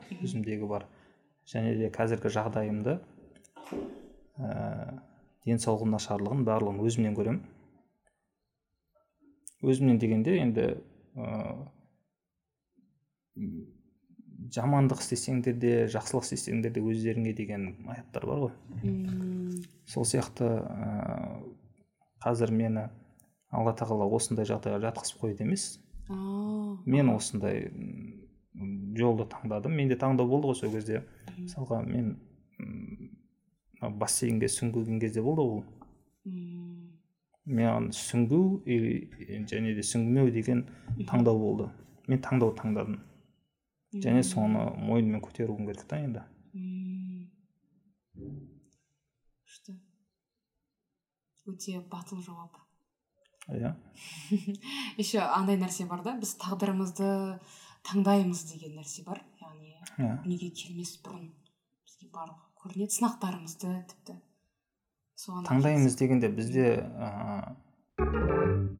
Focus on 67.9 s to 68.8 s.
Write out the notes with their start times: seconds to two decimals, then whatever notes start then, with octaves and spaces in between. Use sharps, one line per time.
67.98 D2 F#4 G#4
68.13 G#4 A#4
68.22 D3 F3
68.29 G4 A4
68.44 G2